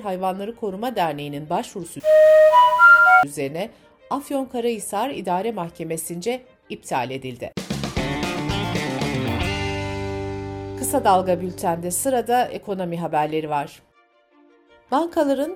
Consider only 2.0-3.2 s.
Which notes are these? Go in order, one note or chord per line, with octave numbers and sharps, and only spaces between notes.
D#5
B5
F6
F#5